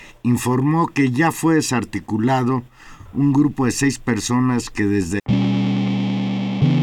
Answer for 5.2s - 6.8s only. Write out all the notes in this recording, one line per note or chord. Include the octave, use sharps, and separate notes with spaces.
B2 G3 C#4
C#3 E3 B3 D4